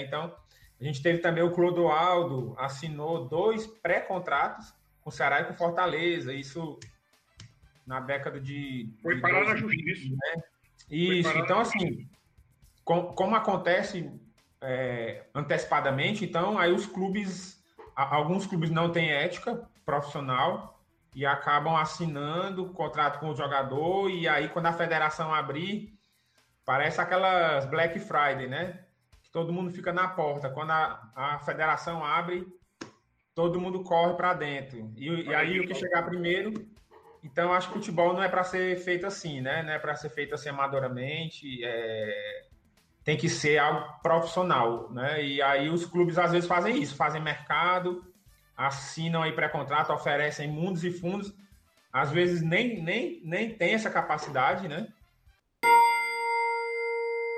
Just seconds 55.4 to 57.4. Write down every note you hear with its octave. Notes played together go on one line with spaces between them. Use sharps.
A#4 C7